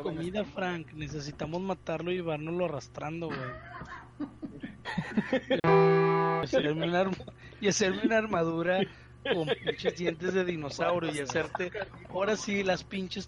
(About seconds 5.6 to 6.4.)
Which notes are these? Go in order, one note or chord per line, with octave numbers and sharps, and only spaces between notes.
E3 E4 G4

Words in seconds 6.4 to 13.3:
hacerme una arma- y hacerme una armadura con pinches dientes de dinosaurio y hacerte ahora sí las pinches